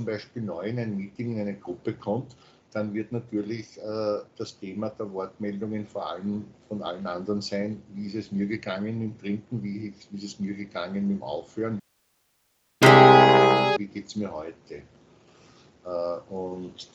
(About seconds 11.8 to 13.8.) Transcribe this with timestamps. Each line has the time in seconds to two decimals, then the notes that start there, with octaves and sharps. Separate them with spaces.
12.83 C2 C3 G3 G#3 G4 G#4 G#5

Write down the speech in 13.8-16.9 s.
wie geht es mir heute. Äh, und